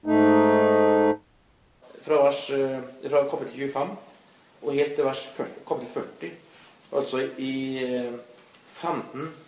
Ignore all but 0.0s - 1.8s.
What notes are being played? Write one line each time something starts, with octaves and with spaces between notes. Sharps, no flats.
G#2 A3 D#4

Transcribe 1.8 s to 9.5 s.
fra, vers, fra kapittel 25 og helt til vers 40, kapittel 40, altså i 15